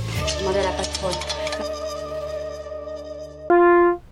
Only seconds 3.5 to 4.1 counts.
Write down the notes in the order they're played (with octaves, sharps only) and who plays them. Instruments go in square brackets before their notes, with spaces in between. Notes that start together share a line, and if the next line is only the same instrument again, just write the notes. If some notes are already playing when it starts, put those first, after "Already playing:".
Already playing: [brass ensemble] F4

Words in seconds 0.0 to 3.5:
Je demandais à la patronne.